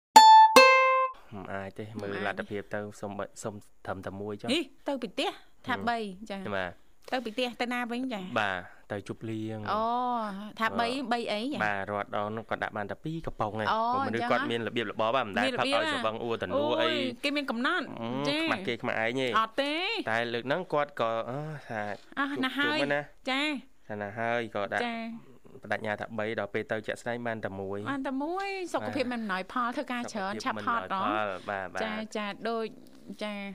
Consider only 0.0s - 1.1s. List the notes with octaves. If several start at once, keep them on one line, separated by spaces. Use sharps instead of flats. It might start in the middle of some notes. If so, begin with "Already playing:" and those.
A5
C5